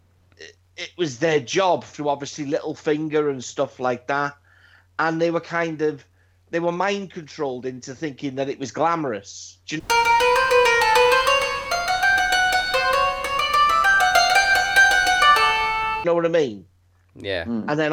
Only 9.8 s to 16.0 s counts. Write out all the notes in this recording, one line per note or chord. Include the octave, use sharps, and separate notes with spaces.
A#4
A#4
B4
C5
B4
A#4
A4
B4
C5
C#5
C#5
F5
F#5
G5
F#5
F#5
F#5
C5
C#5
C#5
D5
D5
E5
G5
F#5
F5
F#5
G5
F#5
G5
F#5
F#5
D5
A4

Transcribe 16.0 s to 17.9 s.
know what I mean? Yeah, Hmm. And then